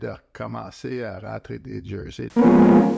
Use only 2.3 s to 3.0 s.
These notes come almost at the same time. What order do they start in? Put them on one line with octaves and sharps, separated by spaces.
A#3 B3 C#4 F3 G#3